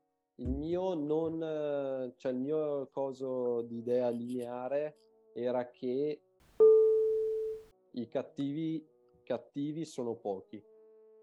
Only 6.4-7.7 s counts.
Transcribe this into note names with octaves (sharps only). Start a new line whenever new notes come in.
A4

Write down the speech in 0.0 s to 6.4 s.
il mio non, cioè il mio coso di idea lineare era che